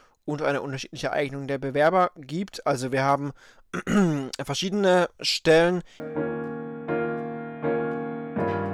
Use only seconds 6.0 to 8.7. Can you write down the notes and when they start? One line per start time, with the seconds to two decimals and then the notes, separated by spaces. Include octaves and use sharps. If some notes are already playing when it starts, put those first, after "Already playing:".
Already playing: D#3 A#3 C#4
6.15 D#3 A#3 C#4 F4
6.88 D#3 A#3 C#4 F4
7.62 D#3 A#3 C#4 F4
8.36 G2 D#3 G3 C#4 F4